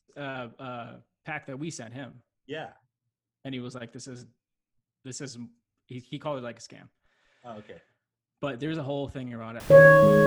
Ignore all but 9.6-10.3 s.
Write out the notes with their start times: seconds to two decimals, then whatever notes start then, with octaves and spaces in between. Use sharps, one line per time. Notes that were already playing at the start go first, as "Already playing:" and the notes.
9.70 D#3 C#5
10.03 G#3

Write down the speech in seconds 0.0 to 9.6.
uh, uh, pack that we sent him. Yeah. And he was like, "This is, this is." He, he called it like a scam. Oh, okay but there's a whole thing around it.